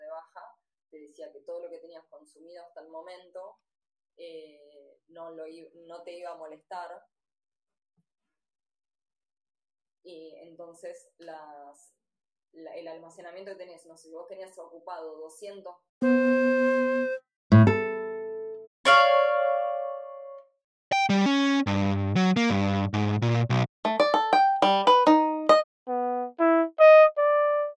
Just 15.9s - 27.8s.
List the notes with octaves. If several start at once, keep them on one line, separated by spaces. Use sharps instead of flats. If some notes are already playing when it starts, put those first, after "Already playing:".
B3 C5
A2
A4
C#5 D5 F5
G5
G3
C#4
G2
F#3
A#3
G2
G#2
A#2
B1
A3
D5
A4
G5
G3
B4
D#4
D#5
B3
E4
D#5
D5